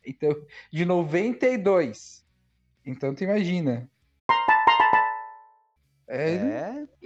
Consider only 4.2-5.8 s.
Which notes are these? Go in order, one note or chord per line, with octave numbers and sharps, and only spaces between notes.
A#5 C6
A5 B5
A#5 C6
A5 B5
A5 B5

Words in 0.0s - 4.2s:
Então, de 92. Então, tu imagina.